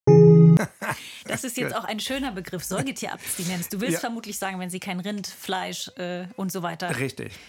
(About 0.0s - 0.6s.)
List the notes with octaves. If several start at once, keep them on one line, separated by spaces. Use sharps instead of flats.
C#3 E3 G#4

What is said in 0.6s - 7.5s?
das ist jetzt auch ein schöner Begriff, Säugetierabstinenz. Du willst ja. vermutlich sagen, wenn sie kein Rind, Fleisch äh, und so weiter Richtig.